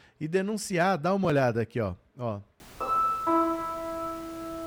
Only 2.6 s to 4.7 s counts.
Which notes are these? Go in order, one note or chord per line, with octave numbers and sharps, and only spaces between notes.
E6
E4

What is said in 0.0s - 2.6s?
e denunciar. Dá uma olhada aqui, ó. Ó,